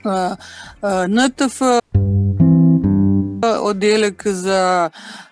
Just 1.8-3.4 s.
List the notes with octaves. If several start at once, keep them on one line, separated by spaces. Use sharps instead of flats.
G2
E3 C4
G2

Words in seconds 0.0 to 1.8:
NTF,